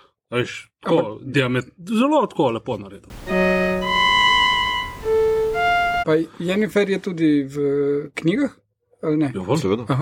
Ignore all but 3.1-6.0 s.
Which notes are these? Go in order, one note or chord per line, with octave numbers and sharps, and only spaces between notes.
F#3 D#5
B5 C6
A4
F5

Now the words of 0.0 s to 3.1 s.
Veš, tako, diamet, zelo tako lepo naredil.